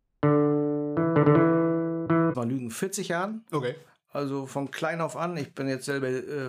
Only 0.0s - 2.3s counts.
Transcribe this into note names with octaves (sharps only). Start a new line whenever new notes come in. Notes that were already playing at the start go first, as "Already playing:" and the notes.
D3
E3
D3
D3
E3
E3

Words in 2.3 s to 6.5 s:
mal lügen, 40 Jahren. Okay. Also von klein auf an. Ich bin jetzt selber äh,